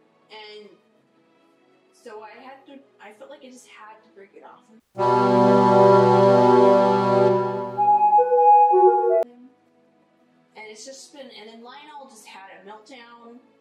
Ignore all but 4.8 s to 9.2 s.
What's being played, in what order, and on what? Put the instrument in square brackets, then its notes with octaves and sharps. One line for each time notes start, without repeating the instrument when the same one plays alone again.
[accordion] B2 G3
[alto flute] G#5
G#5
B4
G#5
F#4
A#4
E5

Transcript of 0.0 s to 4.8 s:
And so I had to, I felt like I just had to break it off with